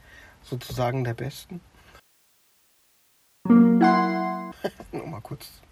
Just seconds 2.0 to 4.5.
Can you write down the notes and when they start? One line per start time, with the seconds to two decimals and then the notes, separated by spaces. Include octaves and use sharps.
3.45 F#3 A#3
3.81 E4 F#5 C6